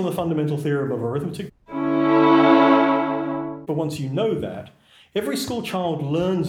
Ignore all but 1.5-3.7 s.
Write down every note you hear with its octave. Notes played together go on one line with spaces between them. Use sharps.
D3 C#4 E4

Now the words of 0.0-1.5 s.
on the fundamental theorem of arithmetic,